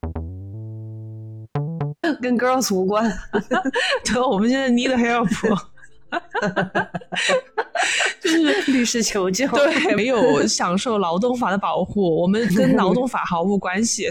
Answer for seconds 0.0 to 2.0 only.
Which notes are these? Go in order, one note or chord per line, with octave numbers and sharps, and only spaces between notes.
E2
E2
F#2
G2
A2
D3
E3
D3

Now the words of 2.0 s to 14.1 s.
跟 girls 无关。对，我们现在 need help，就是律师求救。对，没有享受劳动法的保护，我们跟劳动法毫无关系。